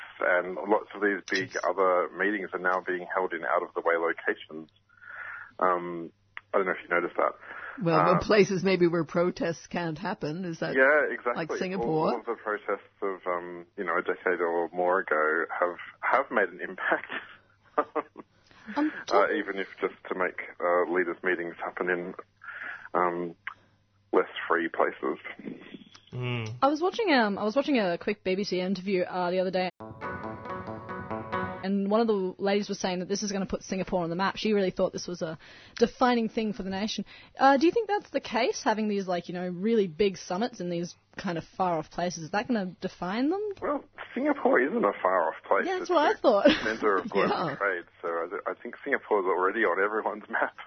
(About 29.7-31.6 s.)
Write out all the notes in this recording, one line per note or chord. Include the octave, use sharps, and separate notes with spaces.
A2
F#3 B3 D4 A4
A2
F#3 B3
A2
F#3 B3
A2
F#3 B3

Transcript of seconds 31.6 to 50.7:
and one of the ladies was saying that this is going to put Singapore on the map. She really thought this was a defining thing for the nation. Uh, do you think that's the case? Having these like you know really big summits in these kind of far off places, is that going to define them? Well, Singapore isn't a far off place. Yeah, that's It's what I the thought. Centre of global Yeah. trade. So I, I think Singapore's already on everyone's map.